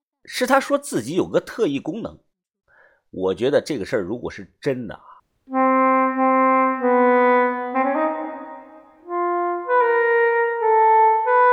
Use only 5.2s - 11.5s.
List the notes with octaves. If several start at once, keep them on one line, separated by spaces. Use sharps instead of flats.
C4
C4
B3
C4
C#4
D#4
F4
B4
A#4
A4
B4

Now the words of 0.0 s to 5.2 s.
是他说自己有个特异功能。我觉得这个事儿如果是真的啊，